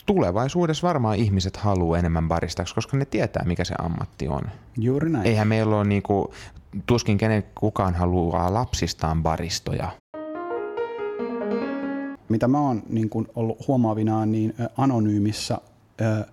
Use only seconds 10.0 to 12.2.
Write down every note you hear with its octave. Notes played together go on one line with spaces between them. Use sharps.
D#4
F4
A#4
G#4
A#4
G#4
A#3
A#3
G#3
A#3
C#4
C#4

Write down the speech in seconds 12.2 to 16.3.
Mitä mä oon niin kuin ollut huomaavinaan, niin anonyymissä